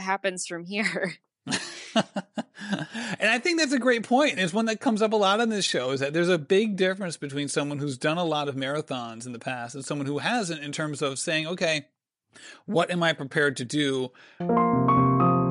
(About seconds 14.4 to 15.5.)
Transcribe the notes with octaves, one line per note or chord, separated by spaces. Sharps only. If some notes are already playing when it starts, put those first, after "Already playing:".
Already playing: F3
A#3
C6
C3
C#6
C3
F3 D#6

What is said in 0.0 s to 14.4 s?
happens from here." and I think that's a great point. It's one that comes up a lot on this show is that there's a big difference between someone who's done a lot of marathons in the past and someone who hasn't in terms of saying, okay, what am I prepared to do